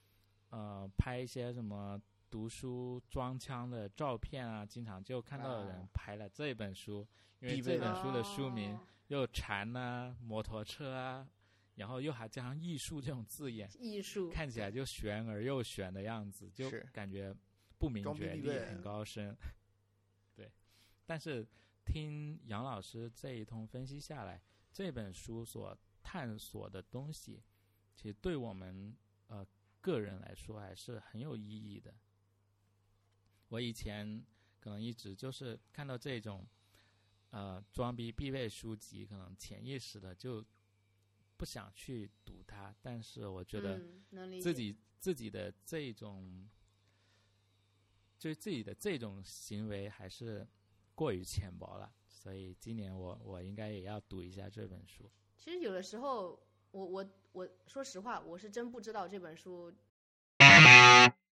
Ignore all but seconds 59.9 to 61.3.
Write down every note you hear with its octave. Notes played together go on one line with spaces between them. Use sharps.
C#3
G2
D#3
B2